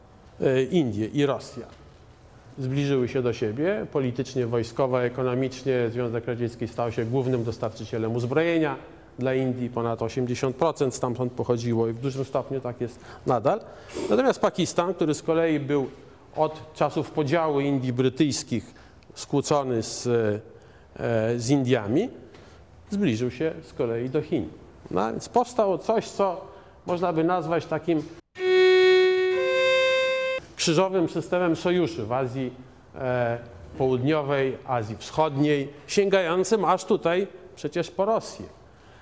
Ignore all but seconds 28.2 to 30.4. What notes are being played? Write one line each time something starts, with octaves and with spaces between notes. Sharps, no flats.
F#4
C5